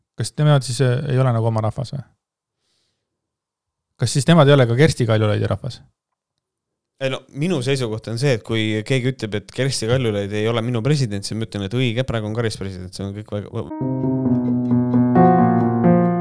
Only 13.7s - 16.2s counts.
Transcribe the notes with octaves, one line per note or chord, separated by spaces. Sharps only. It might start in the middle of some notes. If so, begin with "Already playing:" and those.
Already playing: D#4
C3
C3
B2
B2
B2
B2
F3 F#4
A#2
A#2
F3